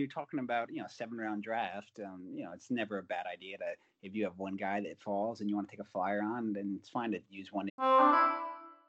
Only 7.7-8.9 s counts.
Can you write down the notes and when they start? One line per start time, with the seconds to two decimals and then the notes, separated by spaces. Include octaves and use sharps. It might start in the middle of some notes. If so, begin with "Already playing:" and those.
7.80 C4
7.99 D4
8.12 E4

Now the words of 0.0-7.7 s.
You're talking about you know seven round draft. Um, you know it's never a bad idea to if you have one guy that falls and you want to take a flyer on, then it's fine to use one